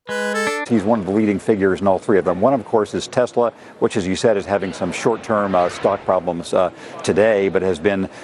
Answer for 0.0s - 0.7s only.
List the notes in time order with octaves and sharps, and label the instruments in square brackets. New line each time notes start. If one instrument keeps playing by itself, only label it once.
[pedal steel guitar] G#3 [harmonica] B4
[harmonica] A4
[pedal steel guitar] D4